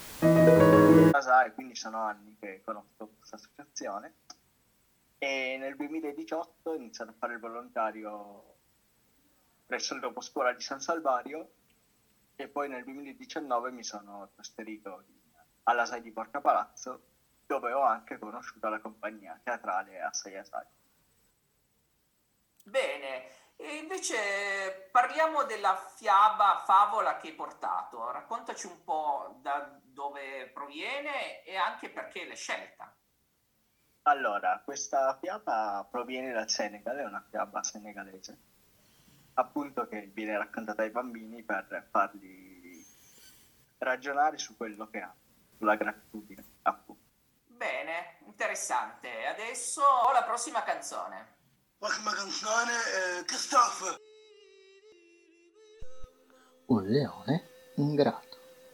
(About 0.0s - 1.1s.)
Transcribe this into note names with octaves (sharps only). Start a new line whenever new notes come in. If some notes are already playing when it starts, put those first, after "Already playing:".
E3 D#5
D#5
E3
B4
G#2 C#5
G#2 C#5
E3
B4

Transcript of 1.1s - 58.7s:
Asai, quindi sono anni che conosco questa associazione e nel 2018 ho iniziato a fare il volontario presso il dopo scuola di San Salvario e poi nel 2019 mi sono trasferito all'Asai di Porta Palazzo dove ho anche conosciuto la compagnia teatrale Assai Assai. Bene, e invece parliamo della fiaba, favola che hai portato. Raccontaci un po' da dove proviene e anche perché l'hai scelta. Allora, questa fiaba proviene dal Senegal, è una fiaba senegalese, appunto che viene raccontata ai bambini per farli ragionare su quello che hanno, sulla gratitudine, appunto. Bene, interessante. Adesso ho la prossima canzone. Prossima canzone, eh, Christophe. Un leone ingrato.